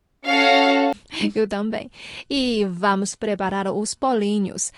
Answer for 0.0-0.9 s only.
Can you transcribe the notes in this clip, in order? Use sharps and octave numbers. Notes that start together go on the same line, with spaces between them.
C#4 F#4 A4 F5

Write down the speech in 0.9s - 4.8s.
Eu também. E vamos preparar os bolinhos.